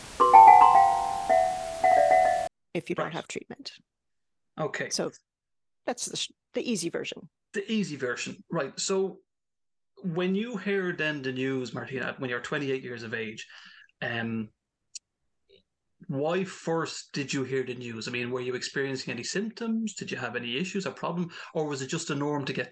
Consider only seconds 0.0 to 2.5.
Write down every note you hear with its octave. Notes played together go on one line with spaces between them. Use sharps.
F#4 B4 C6 D6
G5 A5
F#5 G#5
A#5 C6
F5 G5
E5 F#5
E5 F#5
F5
D5 E5
E5 F#5
D#5 F5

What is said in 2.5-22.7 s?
if you right. don't have treatment. Okay. So that's the, the easy version. The easy version. Right. So when you hear then the news, Martina, when you're 28 years of age, um, why first did you hear the news? I mean, were you experiencing any symptoms? Did you have any issues or problem, or was it just a norm to get